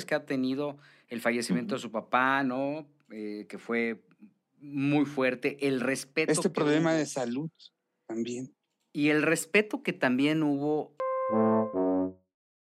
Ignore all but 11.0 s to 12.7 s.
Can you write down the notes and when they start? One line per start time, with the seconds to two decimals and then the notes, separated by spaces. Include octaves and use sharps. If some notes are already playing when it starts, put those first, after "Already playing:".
Already playing: C5
11.31 A2
11.74 F#2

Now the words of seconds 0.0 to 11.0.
que ha tenido el fallecimiento de su papá, ¿no? Eh, que fue muy fuerte, el respeto. Este que problema de salud también. Y el respeto que también hubo